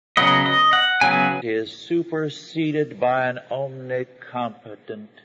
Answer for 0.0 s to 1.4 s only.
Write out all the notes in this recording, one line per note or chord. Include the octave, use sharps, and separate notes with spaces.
C#3 F#3 B3 D#5
D#5
F#5
C#3 F#3 B3 G#5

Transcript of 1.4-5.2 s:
is superseded by an omnicompetent